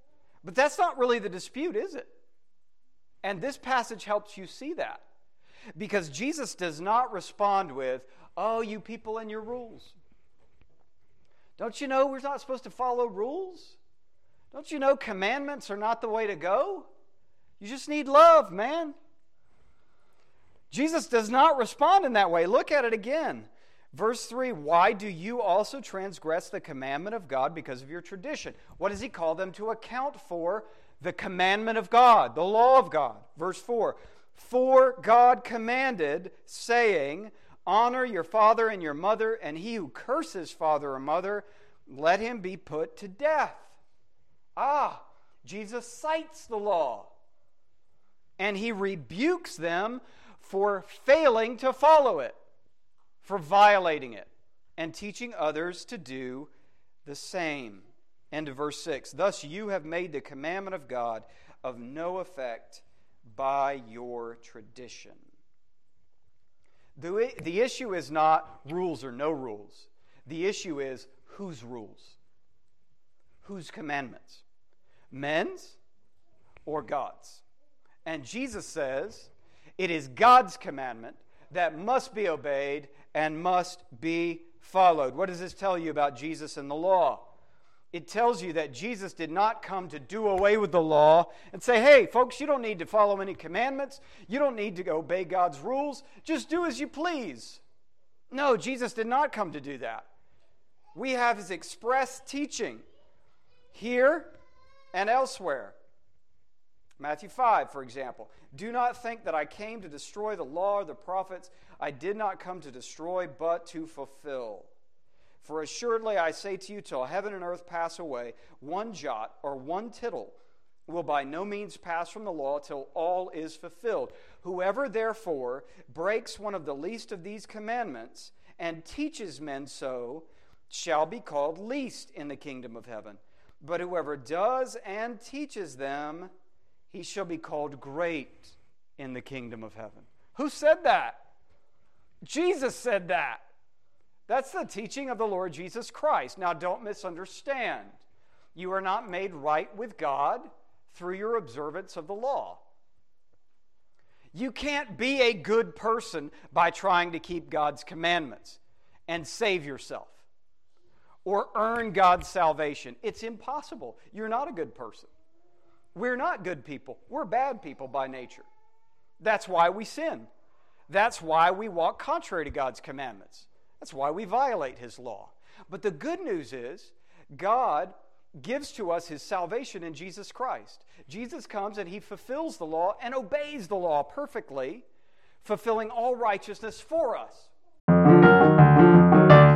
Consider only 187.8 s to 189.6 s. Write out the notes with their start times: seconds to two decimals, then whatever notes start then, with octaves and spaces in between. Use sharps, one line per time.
187.88 F2
188.05 D3 F3
188.22 F#2 A#4
188.40 D#3 F#3
188.58 D2
188.76 D3 F3
188.94 F2
189.12 D#3 F#3
189.30 D2 D5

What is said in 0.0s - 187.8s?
But that's not really the dispute, is it? And this passage helps you see that. Because Jesus does not respond with, Oh, you people and your rules. Don't you know we're not supposed to follow rules? Don't you know commandments are not the way to go? You just need love, man. Jesus does not respond in that way. Look at it again. Verse 3 Why do you also transgress the commandment of God because of your tradition? What does he call them to account for? The commandment of God, the law of God. Verse 4 For God commanded, saying, Honor your father and your mother, and he who curses father or mother, let him be put to death. Ah, Jesus cites the law and he rebukes them for failing to follow it, for violating it, and teaching others to do the same. End of verse 6. Thus you have made the commandment of God of no effect by your tradition. The, the issue is not rules or no rules. The issue is whose rules? Whose commandments? Men's or God's? And Jesus says it is God's commandment that must be obeyed and must be followed. What does this tell you about Jesus and the law? It tells you that Jesus did not come to do away with the law and say, hey, folks, you don't need to follow any commandments. You don't need to obey God's rules. Just do as you please. No, Jesus did not come to do that. We have his express teaching here and elsewhere. Matthew 5, for example. Do not think that I came to destroy the law or the prophets. I did not come to destroy, but to fulfill. For assuredly I say to you, till heaven and earth pass away, one jot or one tittle will by no means pass from the law till all is fulfilled. Whoever therefore breaks one of the least of these commandments and teaches men so shall be called least in the kingdom of heaven. But whoever does and teaches them, he shall be called great in the kingdom of heaven. Who said that? Jesus said that. That's the teaching of the Lord Jesus Christ. Now, don't misunderstand. You are not made right with God through your observance of the law. You can't be a good person by trying to keep God's commandments and save yourself or earn God's salvation. It's impossible. You're not a good person. We're not good people. We're bad people by nature. That's why we sin. That's why we walk contrary to God's commandments. That's why we violate His law. But the good news is, God gives to us his salvation in Jesus Christ. Jesus comes and he fulfills the law and obeys the law perfectly, fulfilling all righteousness for us